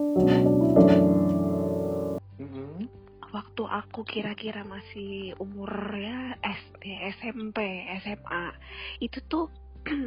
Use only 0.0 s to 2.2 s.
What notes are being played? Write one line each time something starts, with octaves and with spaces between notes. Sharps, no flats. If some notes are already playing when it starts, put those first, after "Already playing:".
Already playing: D4
C#2 B2 F#3
D4
E4
F#2 E3 A3 C#4 D4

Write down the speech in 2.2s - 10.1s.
Mm-mm. waktu aku kira-kira masih umur ya SD, SMP, SMA itu tuh